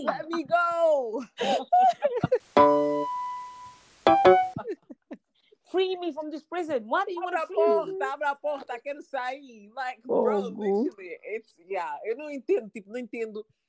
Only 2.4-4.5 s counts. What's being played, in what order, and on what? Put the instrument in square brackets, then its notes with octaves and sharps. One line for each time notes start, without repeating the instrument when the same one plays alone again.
[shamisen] D3 [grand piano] B5
[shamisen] E3 [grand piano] G5
[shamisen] F#3 [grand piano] F#5